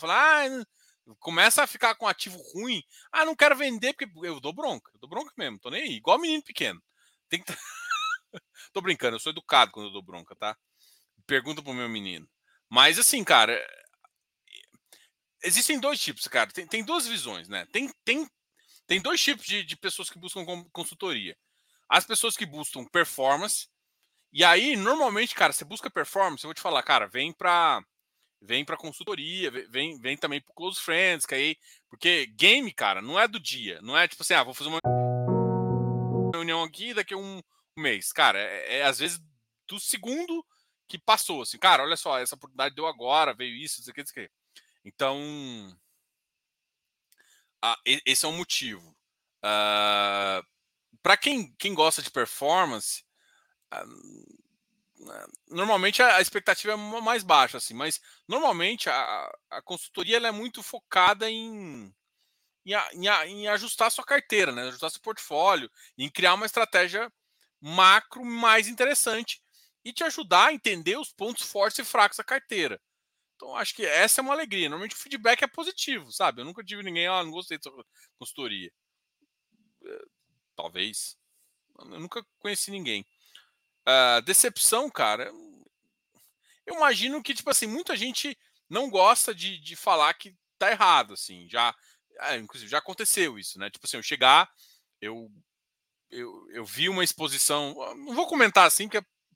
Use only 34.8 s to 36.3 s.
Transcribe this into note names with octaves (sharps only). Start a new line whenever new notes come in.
B2 D#5 F#5
F#3 A#3
B2
F#3 A#3